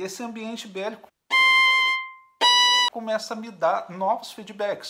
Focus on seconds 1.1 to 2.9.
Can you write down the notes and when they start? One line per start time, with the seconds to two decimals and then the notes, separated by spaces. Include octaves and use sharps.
1.32 C6
2.42 B5